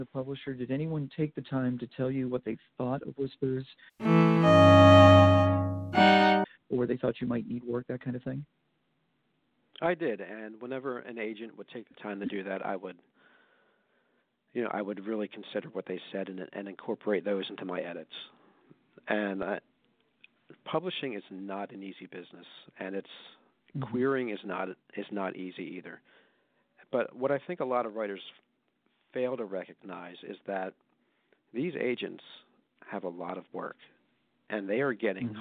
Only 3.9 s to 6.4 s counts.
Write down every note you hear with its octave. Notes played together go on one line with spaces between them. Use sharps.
E3 A3
G2 C#4 D#5
G3 D#4 F#5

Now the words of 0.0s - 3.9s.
publisher? Did anyone take the time to tell you what they thought of Whispers,